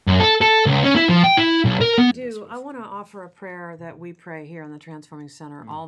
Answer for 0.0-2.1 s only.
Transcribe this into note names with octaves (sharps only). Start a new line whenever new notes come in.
F#2
A4
A4
C#2
C#4
E4
F3
G5
E4
B1
A#4
B3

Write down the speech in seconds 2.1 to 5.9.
I do. I want to offer a prayer that we pray here in the Transforming Center all